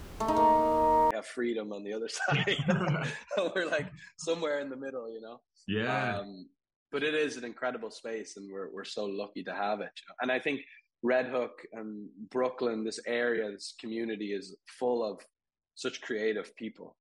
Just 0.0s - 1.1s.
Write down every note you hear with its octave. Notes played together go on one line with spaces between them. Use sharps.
A3
D#4
A#3